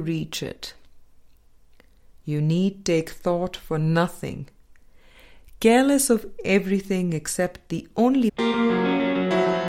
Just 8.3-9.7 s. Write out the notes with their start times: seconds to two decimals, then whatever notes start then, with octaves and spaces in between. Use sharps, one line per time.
8.38 A#3 F4 G4
8.54 A#3
8.70 F#3
8.85 C#4
9.00 F#3
9.15 F#3
9.31 F3 E4 F#4
9.46 F3